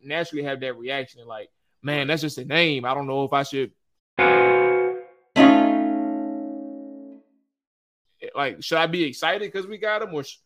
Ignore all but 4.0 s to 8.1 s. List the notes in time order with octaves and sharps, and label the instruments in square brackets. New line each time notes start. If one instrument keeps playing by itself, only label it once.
[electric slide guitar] F#4 B4 C5 F5 F#5 G#5
[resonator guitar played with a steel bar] A3 C#4 D#4 F4